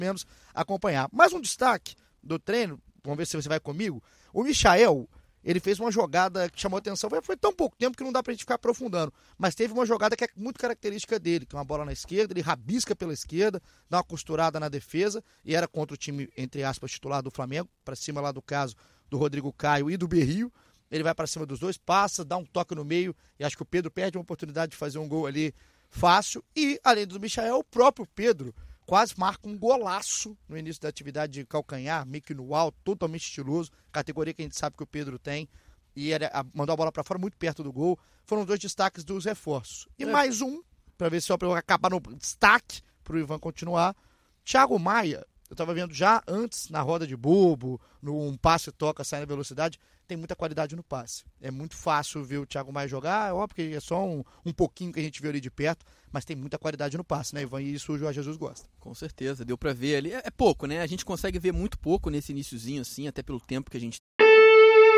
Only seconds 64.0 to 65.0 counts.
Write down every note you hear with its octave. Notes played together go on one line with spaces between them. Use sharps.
A4